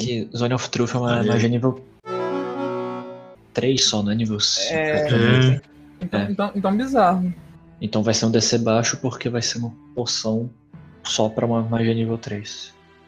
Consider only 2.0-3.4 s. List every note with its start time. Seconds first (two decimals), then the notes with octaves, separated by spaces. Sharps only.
2.06 B2 F#3 A4
2.18 E4
2.31 C#4
2.43 B3
2.54 B2 F#3 C#4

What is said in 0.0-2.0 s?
que Zone of Truth é uma Aí. magia nível